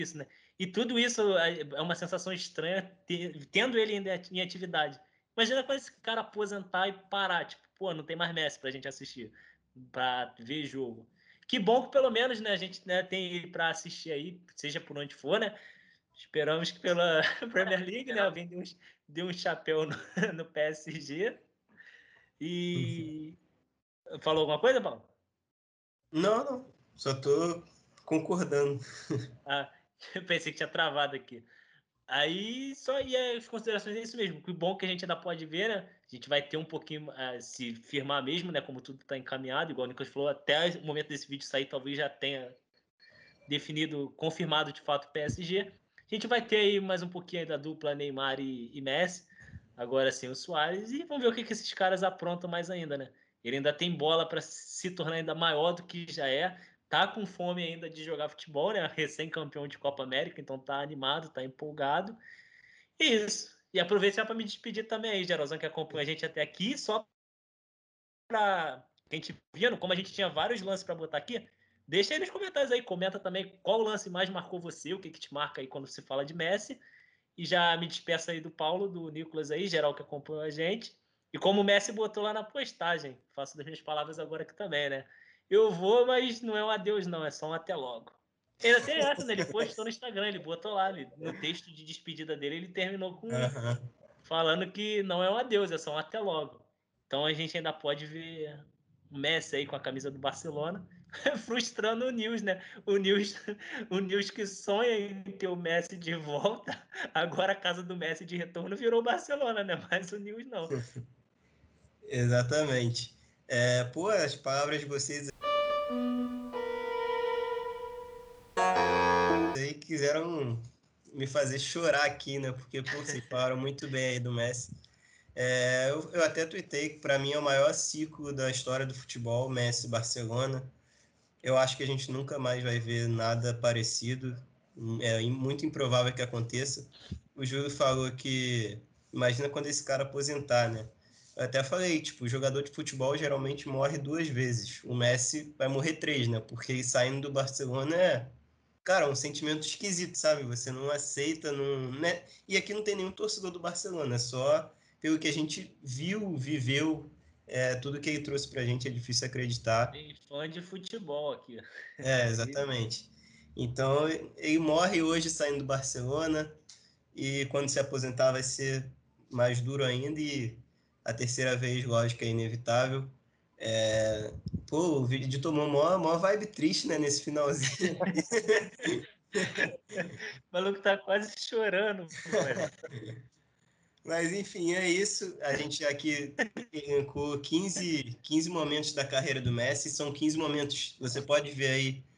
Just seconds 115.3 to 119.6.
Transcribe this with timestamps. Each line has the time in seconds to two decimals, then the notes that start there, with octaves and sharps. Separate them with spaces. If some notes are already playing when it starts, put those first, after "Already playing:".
115.42 D5
115.89 B3
116.53 A#4 B4
118.57 F#3 A#4 F5 F#5
118.75 F2
119.30 E4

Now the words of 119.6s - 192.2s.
aí quiseram me fazer chorar aqui, né? Porque, pô, vocês falaram muito bem aí do Messi. É, eu, eu, até tuitei que para mim é o maior ciclo da história do futebol, Messi-Barcelona. Eu acho que a gente nunca mais vai ver nada parecido. É muito improvável que aconteça. O Júlio falou que imagina quando esse cara aposentar, né? Eu até falei, tipo, o jogador de futebol geralmente morre duas vezes. O Messi vai morrer três, né? Porque saindo do Barcelona é, cara, um sentimento esquisito, sabe? Você não aceita, não, né? E aqui não tem nenhum torcedor do Barcelona, é só pelo que a gente viu, viveu, é, tudo que ele trouxe pra gente é difícil acreditar. Tem fã de futebol aqui. É, exatamente. Então, ele morre hoje saindo do Barcelona e quando se aposentar vai ser mais duro ainda e a terceira vez, lógico, é inevitável. É... Pô, o vídeo tomou uma maior vibe triste, né, nesse finalzinho. o maluco tá quase chorando. Mas, enfim, é isso. A gente aqui elencou 15, 15 momentos da carreira do Messi. São 15 momentos, você pode ver aí